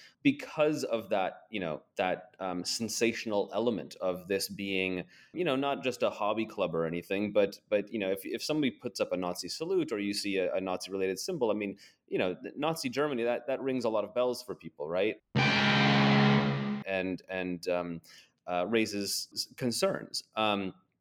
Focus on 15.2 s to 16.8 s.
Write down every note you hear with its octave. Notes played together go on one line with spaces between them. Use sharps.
C#2 G5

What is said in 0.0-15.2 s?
because of that you know that um, sensational element of this being you know not just a hobby club or anything but but you know if, if somebody puts up a nazi salute or you see a, a nazi related symbol i mean you know nazi germany that that rings a lot of bells for people right?